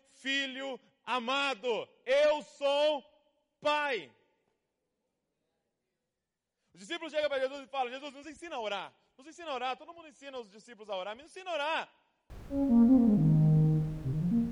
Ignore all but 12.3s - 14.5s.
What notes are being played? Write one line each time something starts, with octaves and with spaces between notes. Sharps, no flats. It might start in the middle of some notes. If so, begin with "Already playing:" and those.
C#4
A#3
C4
A#3
G#3
D#3
C3
D#3
F3
A#3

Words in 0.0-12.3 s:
filho amado, eu sou pai. Os discípulos chegam para Jesus e falam: Jesus, nos ensina a orar. Nos ensina a orar. Todo mundo ensina os discípulos a orar. Me ensina a orar.